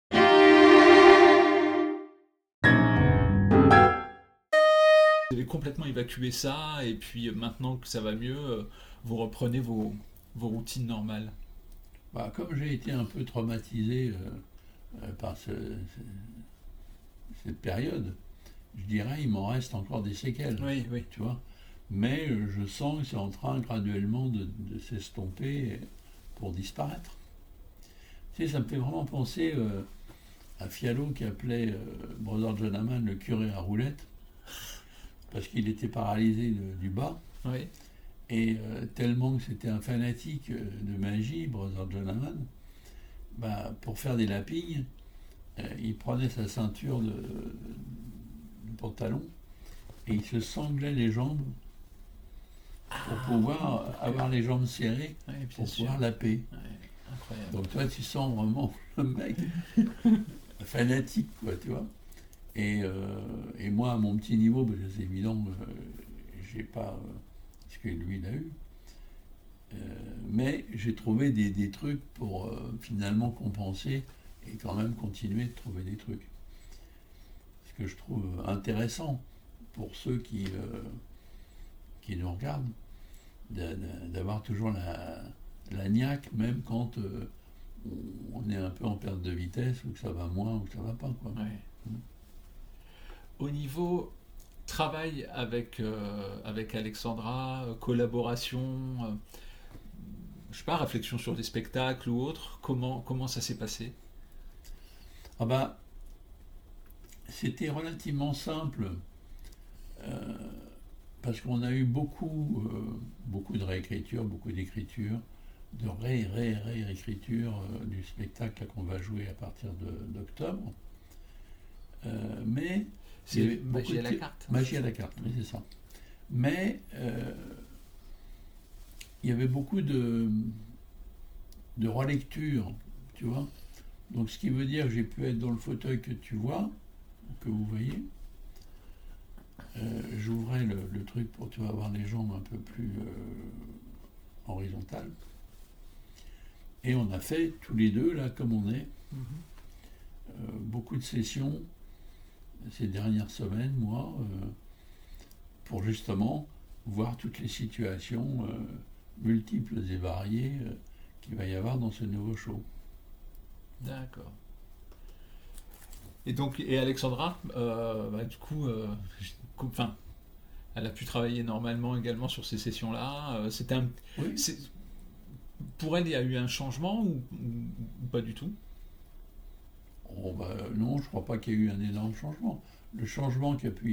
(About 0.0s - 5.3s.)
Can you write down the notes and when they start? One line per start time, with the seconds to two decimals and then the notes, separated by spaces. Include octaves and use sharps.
0.13 D#4 F4 G4
2.64 A#1 B2 F#3 C#4 D#4 G#6 A#6
2.96 F#1 F2 C#3 B3
3.14 F#1 B1
3.29 D#1 G2
3.51 F2 C#3 G4 A4
3.71 B3 F#4 F5 G5 E6 G#6
4.53 D#5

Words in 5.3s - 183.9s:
avez complètement évacué ça et puis maintenant que ça va mieux, vous reprenez vos routines normales? Bah, comme j'ai été un peu traumatisé euh, euh, par ce- ce- cette période, je dirais il m'en reste encore des séquelles. Oui, oui. tu vois. Mais euh, je sens que c'est en train graduellement de, de s'estomper pour disparaître. Tu sais, ça me fait vraiment penser euh, à Fialo qui appelait euh, Brother John Hammond le curé à roulette, parce qu'il était paralysé de- du bas, Oui, et euh, tellement que c'était un fanatique euh, de magie, Brother John Hammond, bah, pour faire des lapines, euh, il prenait sa ceinture de, de pantalon et il se sanglait les jambes pour pouvoir avoir les jambes serrées pour sûr. pouvoir laper. Ouais. Donc toi, tu sens vraiment le mec fanatique, quoi, tu vois. Et, euh, et moi, à mon petit niveau, que c'est évident, j'ai pas ce que lui il a eu. Euh, mais j'ai trouvé des, des trucs pour euh, finalement compenser et quand même continuer de trouver des trucs. Ce que je trouve intéressant pour ceux qui, euh, qui nous regardent, d'a- d'a- d'avoir toujours la, la niaque, même quand on- est un peu en perte de vitesse, ou que ça va moins, ou que ça va pas. Quoi. Au niveau travail avec, euh, avec Alexandra, euh, collaboration, euh, je sais pas, réflexion sur des spectacles ou autre, comment, comment ça s'est passé? Ah bah, c'était relativement simple, parce qu'on a eu beaucoup, beaucoup de réécriture, beaucoup d'écriture, de ré, ré, réécriture du spectacle qu'on va jouer à partir d'octobre. Mais C'est magie à la carte Magie à la carte, oui, c'est ça. Mais euh, il y avait beaucoup de, de relecture, tu vois. Donc, ce qui veut dire que j'ai pu être dans le fauteuil que tu vois, que vous voyez. Euh, J'ouvrais le, le truc pour tu vas avoir les jambes un peu plus euh, horizontales. Et on a fait tous les deux, là, comme on est, Mhm. euh, beaucoup de sessions ces dernières semaines, moi, euh, pour justement voir toutes les situations euh, multiples et variées euh, qu'il va y avoir dans ce nouveau show. D'accord. Et donc, et Alexandra, bah, du coup, enfin, elle a pu travailler normalement également sur ces sessions-là. C'était un, Oui. pour elle, il y a eu un changement ou, ou- ou pas du tout? Oh, bah, non, je crois pas qu'il y ait eu un énorme changement. Le changement qu'il y a pu